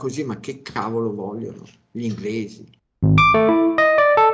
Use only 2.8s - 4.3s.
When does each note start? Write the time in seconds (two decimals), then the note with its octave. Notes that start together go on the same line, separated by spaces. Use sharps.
3.03 G#1
3.18 D6
3.34 A3
3.49 E4
3.78 D#5
3.98 D5
4.17 A4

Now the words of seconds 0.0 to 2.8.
così, ma che cavolo vogliono gli inglesi,